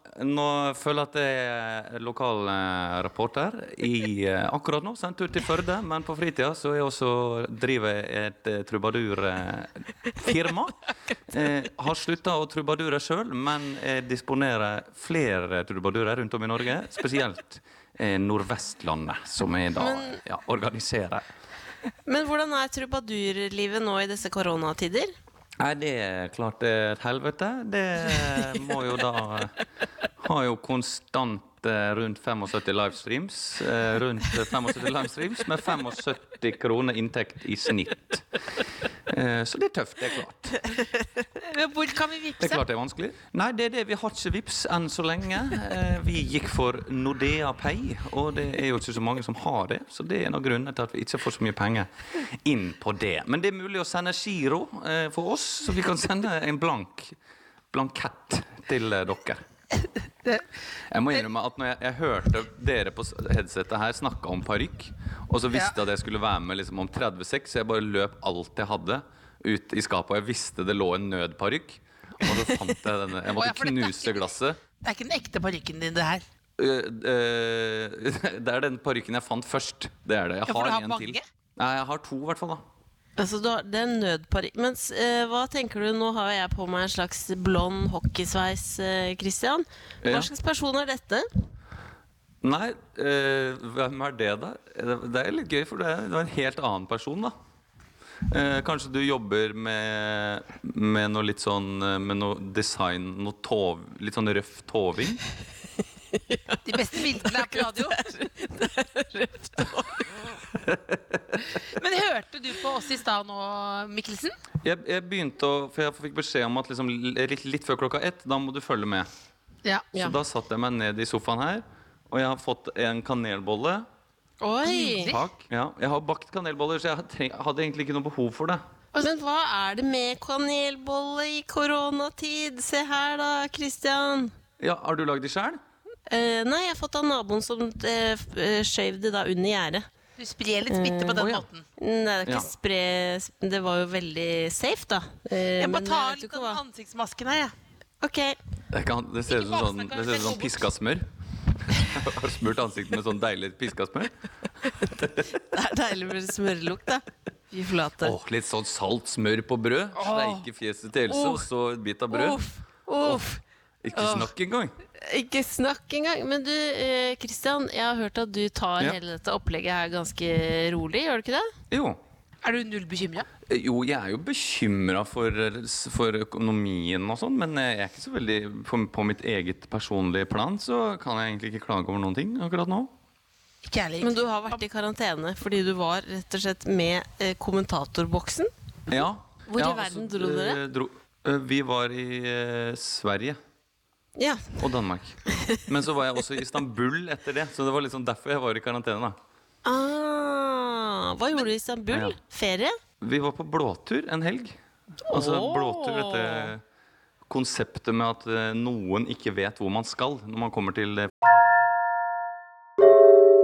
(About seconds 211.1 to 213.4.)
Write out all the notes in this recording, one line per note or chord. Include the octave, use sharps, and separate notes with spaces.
F5 A#5 C6 F6 G#6 A6
G4 G#4 C#5 E5